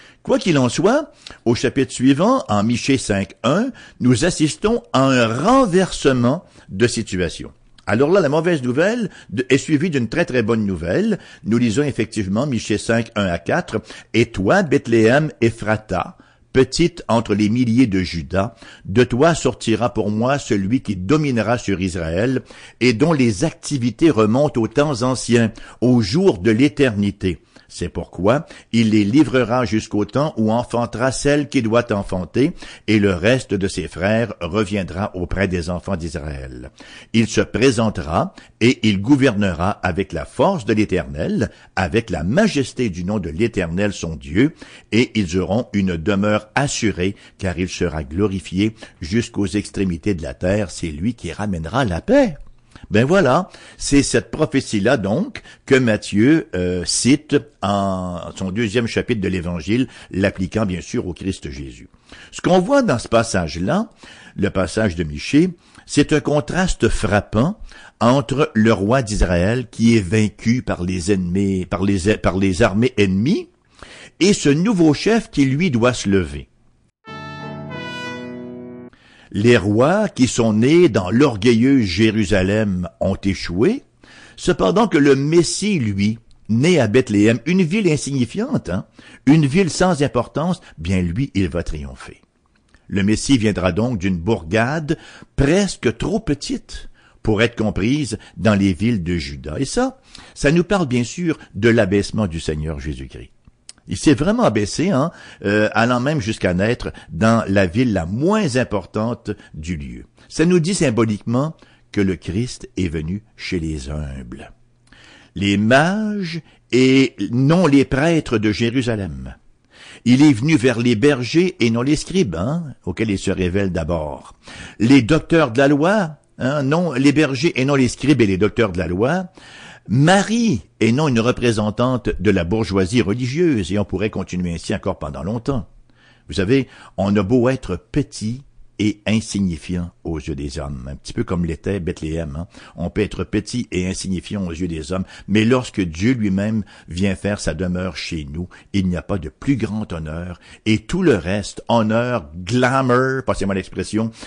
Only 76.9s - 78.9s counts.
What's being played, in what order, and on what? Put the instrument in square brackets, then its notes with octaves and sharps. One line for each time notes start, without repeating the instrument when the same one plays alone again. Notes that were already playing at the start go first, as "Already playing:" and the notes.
[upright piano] F#2 D3 A3 [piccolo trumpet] A4
[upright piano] F#2 D3 A3
[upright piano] B2 F#3 B3 E4 [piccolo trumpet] B4
[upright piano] B2 F#3 B3 E4